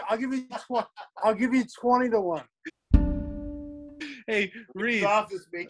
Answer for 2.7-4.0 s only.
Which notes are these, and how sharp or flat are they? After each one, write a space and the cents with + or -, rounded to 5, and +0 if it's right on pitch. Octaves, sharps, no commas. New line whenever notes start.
D4 -10